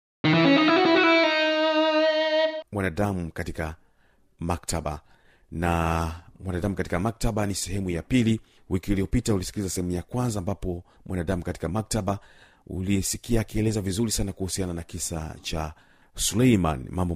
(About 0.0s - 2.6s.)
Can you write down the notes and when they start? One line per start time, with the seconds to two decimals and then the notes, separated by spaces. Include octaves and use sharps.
0.25 D#3
0.34 E3
0.45 C#4
0.56 D#4
0.68 E4
0.76 F#4
0.86 E4
0.95 F#4
1.03 E4
1.23 D#4